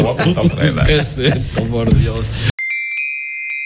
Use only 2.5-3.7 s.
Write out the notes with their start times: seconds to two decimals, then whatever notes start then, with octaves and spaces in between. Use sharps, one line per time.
2.59 C7
2.70 D7
2.91 D7
2.97 D#7
3.50 D7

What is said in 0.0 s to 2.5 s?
¿Qué es esto, por Dios?